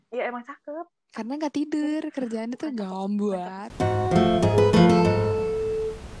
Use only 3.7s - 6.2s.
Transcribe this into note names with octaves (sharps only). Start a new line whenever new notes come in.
G#2 F#4
F3 A3
G#2 G#4
B4
F3 A3 B4
A4
G#2